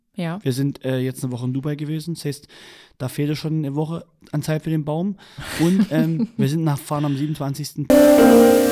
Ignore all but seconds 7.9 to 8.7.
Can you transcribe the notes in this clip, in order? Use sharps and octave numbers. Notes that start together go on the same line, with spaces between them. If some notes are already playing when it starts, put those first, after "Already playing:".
Already playing: C4 D4
A#3 C4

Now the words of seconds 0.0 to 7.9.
Ja. Wir sind äh, jetzt eine Woche in Dubai gewesen, das heißt, da fehlte schon eine Woche an Zeit für den Baum. Und ähm, wir sind nach fahren am 27.